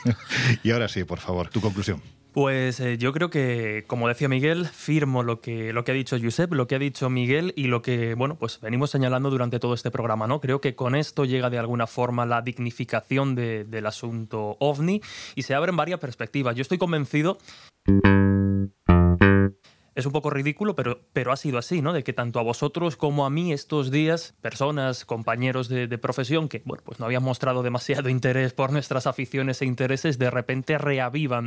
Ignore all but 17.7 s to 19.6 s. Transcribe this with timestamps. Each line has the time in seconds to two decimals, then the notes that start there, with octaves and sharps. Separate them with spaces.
17.88 G2
18.04 G2
18.89 F2
19.21 G2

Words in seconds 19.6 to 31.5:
es un poco ridículo, pero, pero ha sido así, ¿no? De que tanto a vosotros como a mí estos días, personas, compañeros de, profesión que, bueno, pues no habían mostrado demasiado interés por nuestras aficiones e intereses, de repente reavivan,